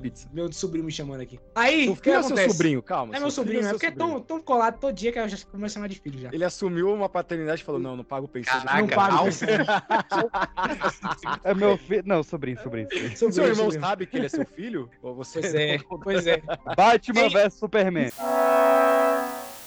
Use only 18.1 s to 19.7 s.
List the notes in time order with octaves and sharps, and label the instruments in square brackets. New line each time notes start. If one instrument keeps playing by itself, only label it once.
[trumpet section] B3 C#4 E5 G5 A#5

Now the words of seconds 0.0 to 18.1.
pizza. Meu sobrinho me chamando aqui. Aí, Seu o que é seu acontece? sobrinho, calma. É seu meu sobrinho, é seu porque é tão, tão colado todo dia que eu já começo a chamar de filho já. Ele assumiu uma paternidade e falou: não, não pago pensão. Não pago pensão. É meu filho. Não, sobrinho, sobrinho. sobrinho. Seu irmão sobrinho. sabe que ele é seu filho? Ou você Pois é, pois é. Batman vs Superman.